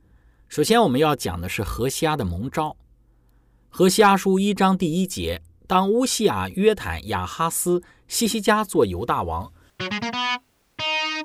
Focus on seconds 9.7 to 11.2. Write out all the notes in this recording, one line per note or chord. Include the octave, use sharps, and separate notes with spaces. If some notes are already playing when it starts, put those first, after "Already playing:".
F#3
G#3
A#3
B3
D#4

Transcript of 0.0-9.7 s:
首先，我们要讲的是何西阿的蒙召。何西阿书一章第一节：当乌西亚、约坦、亚哈斯、西西加做犹大王，